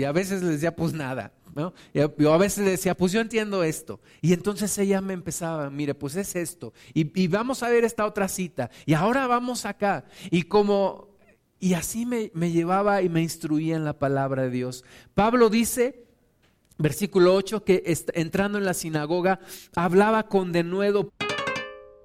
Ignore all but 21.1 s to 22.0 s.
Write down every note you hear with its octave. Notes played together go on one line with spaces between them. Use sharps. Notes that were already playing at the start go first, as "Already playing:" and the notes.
G#4
D5
C#5
C5
D5